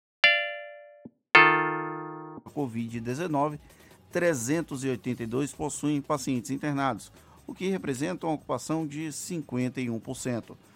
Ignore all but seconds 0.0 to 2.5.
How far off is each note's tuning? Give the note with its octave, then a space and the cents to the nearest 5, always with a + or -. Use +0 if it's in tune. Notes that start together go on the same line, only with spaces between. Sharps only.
D5 +0 F5 -25
D#3 +0 F4 +0 A4 +0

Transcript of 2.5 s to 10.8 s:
a Covid-19, 382 possuem pacientes internados, o que representa uma ocupação de 51%.